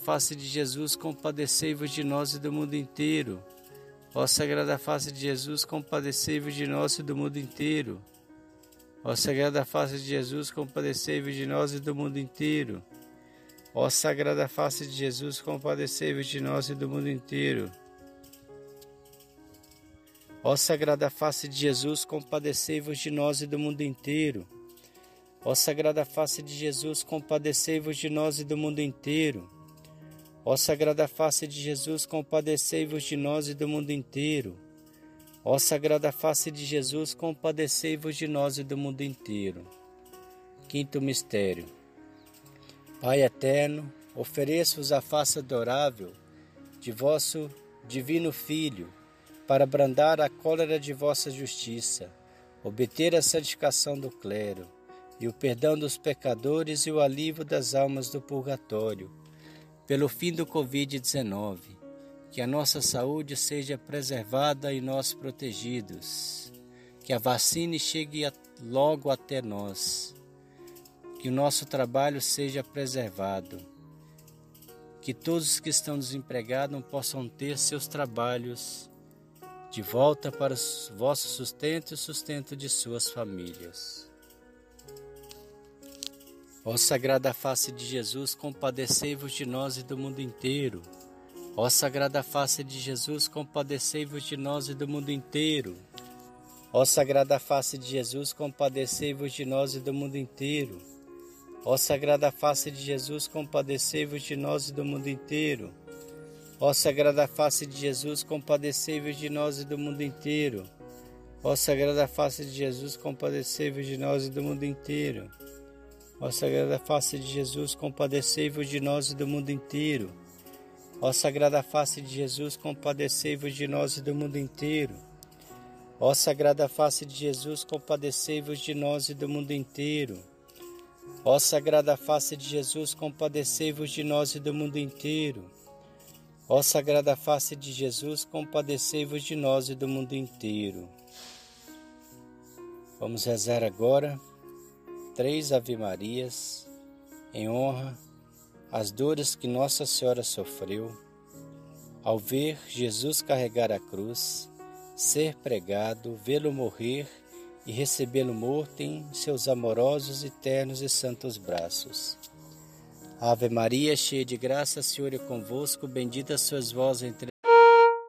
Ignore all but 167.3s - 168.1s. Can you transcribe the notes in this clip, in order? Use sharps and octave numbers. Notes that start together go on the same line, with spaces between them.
A#4